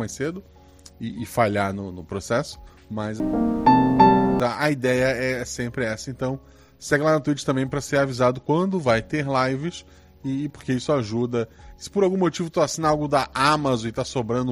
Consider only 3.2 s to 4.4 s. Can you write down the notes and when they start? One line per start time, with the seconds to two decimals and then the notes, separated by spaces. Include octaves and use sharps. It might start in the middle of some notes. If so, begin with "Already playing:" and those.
Already playing: C3 G3 D#4
3.33 A#3
3.66 C3 A5
3.99 G3 A5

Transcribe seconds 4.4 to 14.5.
a, a ideia é sempre essa. Então, segue lá no Twitch também para ser avisado quando vai ter lives. E porque isso ajuda. Se por algum motivo tu assinar algo da Amazon e tá sobrando